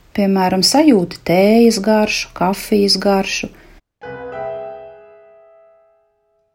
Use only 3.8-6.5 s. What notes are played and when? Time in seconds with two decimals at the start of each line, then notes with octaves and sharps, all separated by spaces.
4.01 C2 B4 G#5
4.31 G#4 E5 G5